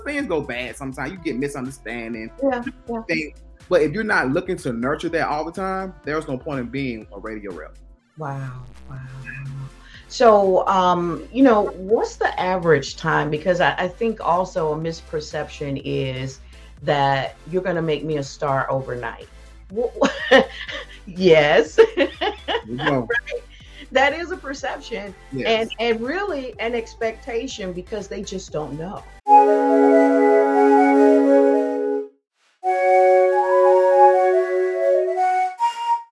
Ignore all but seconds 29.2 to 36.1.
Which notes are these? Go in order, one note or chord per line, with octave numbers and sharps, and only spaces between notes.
C#4 G#4 B4 G#5
D#5
E5
F#5
E5
E5
F#5
G#5
F#5
D#5
C#5
C#5
D#5
F#4 C#5 F#5
G#5
A#5
B5
G#5
A#5
G#5
F#5
E5
C#5
D#5
E5
F#5
A#5